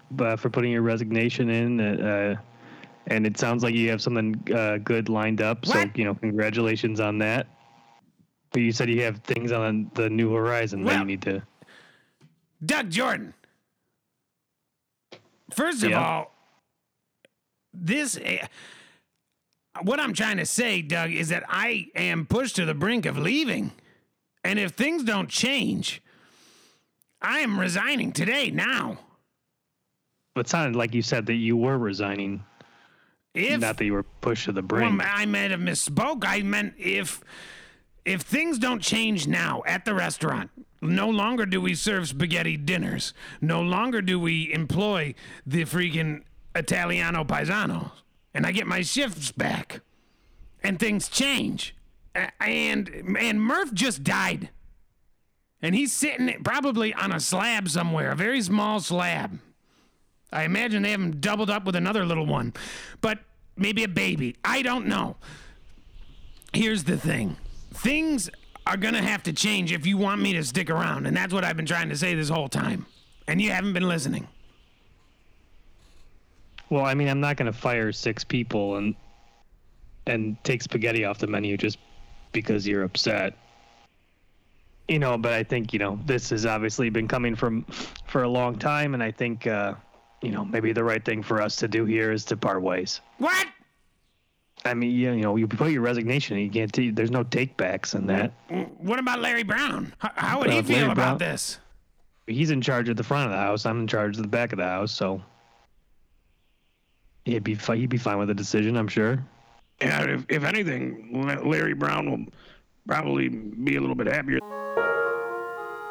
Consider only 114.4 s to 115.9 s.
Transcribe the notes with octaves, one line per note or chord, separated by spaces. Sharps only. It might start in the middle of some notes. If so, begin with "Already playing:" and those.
Already playing: G#3
C#5
G#4 A#4
F4
F4
G#4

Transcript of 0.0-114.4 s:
uh, for putting your resignation in. Uh, and it sounds like you have something uh, good lined up. So, you know, congratulations on that. But you said you have things on the new horizon that you need to. Doug Jordan. First of Yeah. all, this eh, what I'm trying to say, Doug, is that I am pushed to the brink of leaving. And if things don't change, I am resigning today now. It sounded like you said that you were resigning, If not that you were pushed to the brink. Well, I might have misspoke. I meant if if things don't change now at the restaurant, no longer do we serve spaghetti dinners. No longer do we employ the freaking Italiano paisano, and I get my shifts back, and things change. And and Murph just died, and he's sitting probably on a slab somewhere, a very small slab. I imagine they have him doubled up with another little one, but maybe a baby. I don't know. Here's the thing things are going to have to change if you want me to stick around. And that's what I've been trying to say this whole time. And you haven't been listening. Well, I mean, I'm not going to fire six people and and take spaghetti off the menu just because you're upset. You know, but I think you know this has obviously been coming from for a long time, and I think uh, you know maybe the right thing for us to do here is to part ways. What? I mean, you you know, you put your resignation, and you can't. T- there's no takebacks in that. What about Larry Brown? H- how would he Uh, feel Larry about Brown- this? He's in charge of the front of the house. I'm in charge of the back of the house, so he'd be fi- he'd be fine with the decision, I'm sure. And if, if anything, Larry Brown will probably be a little bit happier